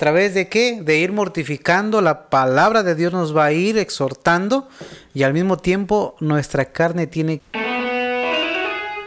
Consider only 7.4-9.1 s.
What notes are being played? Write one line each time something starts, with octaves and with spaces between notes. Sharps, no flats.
A3
B3
B3
E4
D#4
E4
F#4
G#4